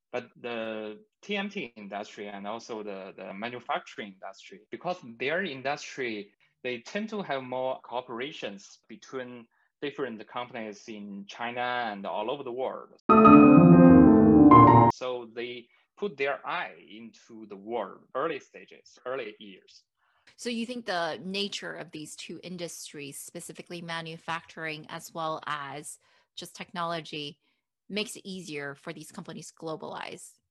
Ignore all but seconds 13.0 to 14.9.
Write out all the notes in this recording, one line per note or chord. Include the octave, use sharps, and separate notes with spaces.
A3 D#6
D3 D#6
C4
F3
C4
D#2
A3
D#2
D3
A#2 C6
A#2 A#5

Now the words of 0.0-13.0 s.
But the TMT industry and also the, the manufacturing industry, because their industry, they tend to have more cooperations between different companies in China and all over the world.